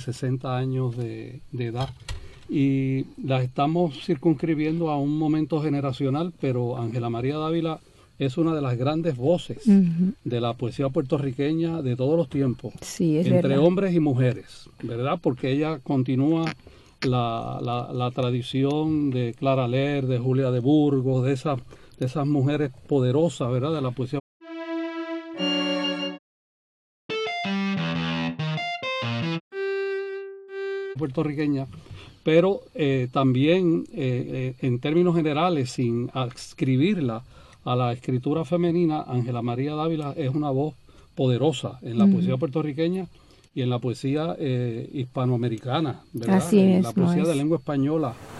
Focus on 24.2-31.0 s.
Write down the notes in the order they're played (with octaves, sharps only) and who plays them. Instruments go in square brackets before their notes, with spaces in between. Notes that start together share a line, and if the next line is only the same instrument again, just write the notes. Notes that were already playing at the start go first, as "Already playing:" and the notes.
[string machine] E4
[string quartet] F#3 D4 F6 [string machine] C#5
[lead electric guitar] A4
F5
G3
E2
E2
D#3
F5
C5
A#2
E3
[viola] G4
G4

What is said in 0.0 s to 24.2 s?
60 años de edad y las estamos circunscribiendo a un momento generacional, pero Ángela María Dávila es una de las grandes voces de la poesía puertorriqueña de todos los tiempos, entre hombres y mujeres, ¿verdad? Porque ella continúa la, la, tradición de Clara Ler, de Julia de Burgos, de, esas de esas mujeres poderosas, ¿verdad? De la poesía